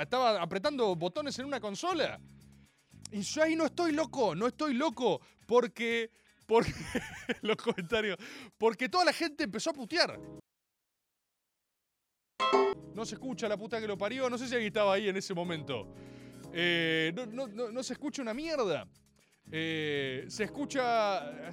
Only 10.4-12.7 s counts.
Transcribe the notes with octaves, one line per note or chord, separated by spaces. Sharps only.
C5 E5
G4 A4 E5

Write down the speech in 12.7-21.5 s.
No se escucha la puta que lo parió. No sé si alguien estaba ahí en ese momento. Eh, no, se escucha una mierda. Eh, se escucha.